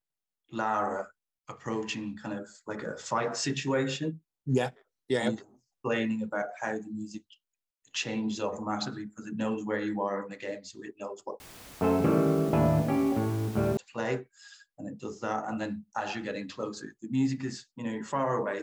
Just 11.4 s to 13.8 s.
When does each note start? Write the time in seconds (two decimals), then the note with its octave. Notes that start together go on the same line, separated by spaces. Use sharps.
11.81 F#2 A3 A4 C5 G#5
12.04 D#3 E3 G3 A3 C#4
12.53 D#2 A2 D4 B4 E5 G#5
12.88 C#4 G4
13.16 A2
13.55 D2 A2 G3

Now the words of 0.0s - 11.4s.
Lara approaching kind of like a fight situation yeah. Yeah. explaining about how the music changes automatically because it knows where you are in the game, so it knows what